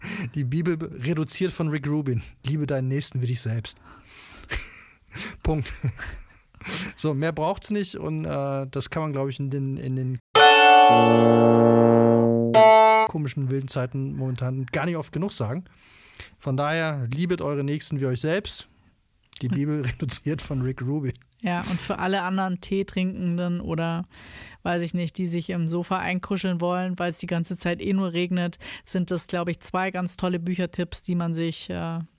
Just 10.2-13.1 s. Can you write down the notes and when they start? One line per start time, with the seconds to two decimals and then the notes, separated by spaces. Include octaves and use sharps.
10.35 C#4 D4 A4 F#5
10.90 A#2
12.54 A3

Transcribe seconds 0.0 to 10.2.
die Bibel reduziert von Rick Rubin. Liebe deinen Nächsten wie dich selbst. Punkt. So, mehr braucht's nicht und äh, das kann man, glaube ich, in den, in den